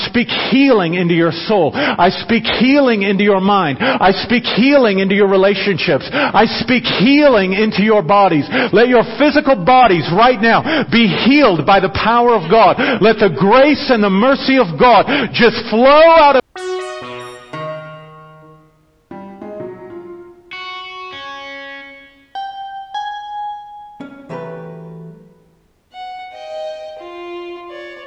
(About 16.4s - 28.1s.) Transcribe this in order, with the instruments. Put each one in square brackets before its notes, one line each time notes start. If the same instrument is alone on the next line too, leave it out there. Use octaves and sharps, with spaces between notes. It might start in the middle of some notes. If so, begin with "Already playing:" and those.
[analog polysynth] F#4
D#5
B2
A#6
[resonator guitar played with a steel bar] D#3
[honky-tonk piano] G3
G#3
F#3
F4
[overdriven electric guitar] F#4
C#4
[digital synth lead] G5
G#5
[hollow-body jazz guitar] C#4
E3 F#3 A3 G4 A#4 B4
[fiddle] F#5
D#5 G5
F4
C#5 D5